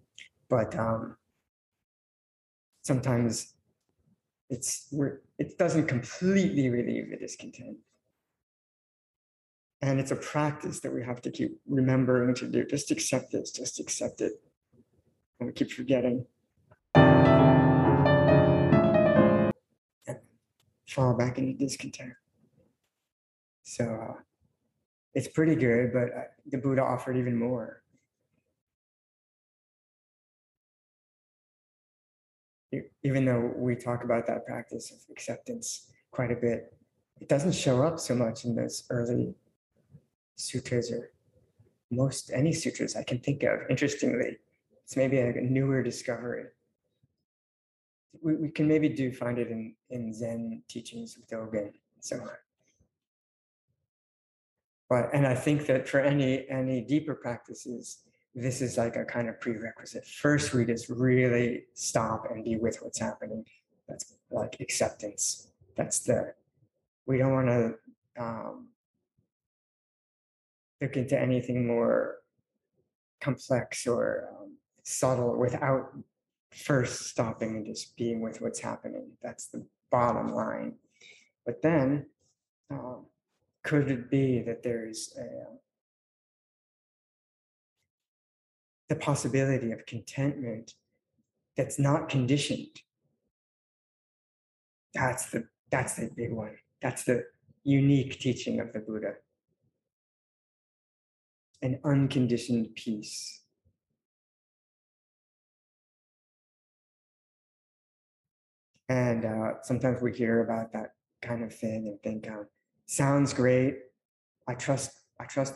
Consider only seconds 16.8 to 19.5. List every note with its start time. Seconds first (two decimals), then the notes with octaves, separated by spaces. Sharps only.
16.95 G1 F2 C3 D#3 D5
17.25 E5
17.39 G1 F2 C3 D#3 E5
17.83 G1 F2 C#3 F3
18.06 D5
18.28 G1 F2 C#3 F3 D#5
18.72 A1 A2 F3 G#3 E5
18.84 E5
18.94 D#5
19.06 D5
19.16 A1 A2 F3 G#3 C5